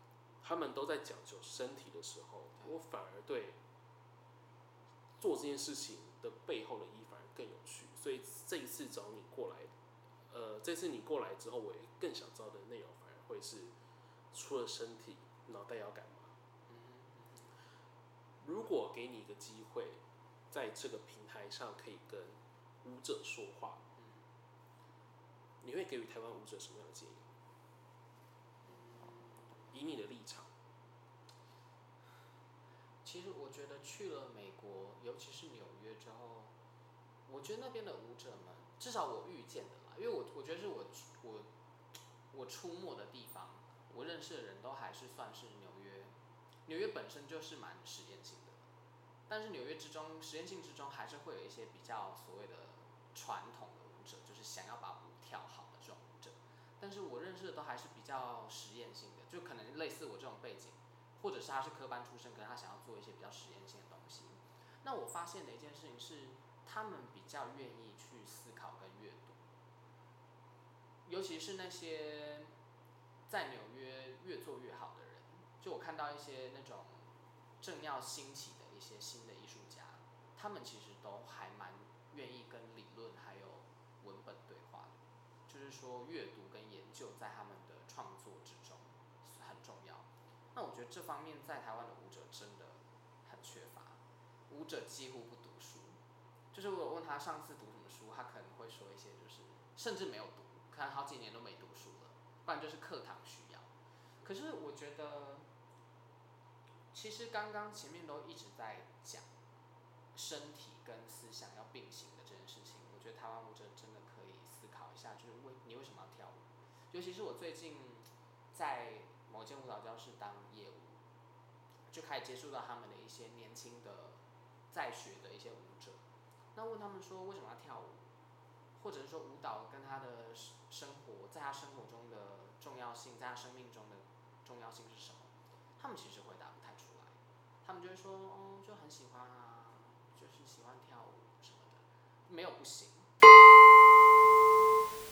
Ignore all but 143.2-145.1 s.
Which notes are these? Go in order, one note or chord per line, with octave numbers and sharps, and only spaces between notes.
A4 C6 C7